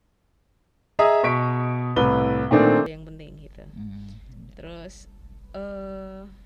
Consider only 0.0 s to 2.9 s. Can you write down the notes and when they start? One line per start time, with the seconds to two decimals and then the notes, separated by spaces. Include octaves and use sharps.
0.99 G#4 D#5 E5 A#5 D#6
1.23 B2 C#6 B6 D7
1.96 C2 A2 B4 G7
2.51 A#2 D#3 A3 C4 D4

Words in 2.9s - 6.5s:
yang penting gitu hmm. terus uh,